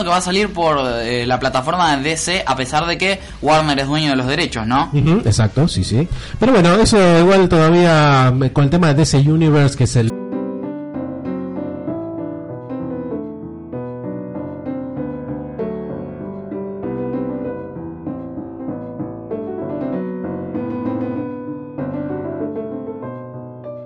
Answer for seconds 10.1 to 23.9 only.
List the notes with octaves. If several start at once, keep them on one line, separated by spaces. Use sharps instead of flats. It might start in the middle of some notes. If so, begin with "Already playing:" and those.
Already playing: F#3 G3 B3
G3 C4
D3 D4
F#1 C4
F#3 C4
F#1 D4
A1 E4
E3 D4
B2 B3
C4
E2
B3
D3 A3
E2
B2 B3
F#3 D4
F#1 D4
D3 C4
D2 B3
D2
F#3 A3
G1
G3
G3
C2 B3
B3
G3 C4
D4
F#1 B4
E2
A1 C4
A1
C4
A1 B3
A1
G2 A3
F#4
G1 E4
D4
C4
F#3 B3
F#1
A2 B3
B3
A2 C4
B3
D3 B3
D3
G1 C4
D4
G2 F#4
E4
D3 A3
A3
D3 C4
A4
B2 C5
B2
D5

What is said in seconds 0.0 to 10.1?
que va a salir por eh, la plataforma de DC, a pesar de que Warner es dueño de los derechos, ¿no? Exacto, sí, sí. Pero bueno, eso igual todavía eh, con el tema de DC Universe, que es el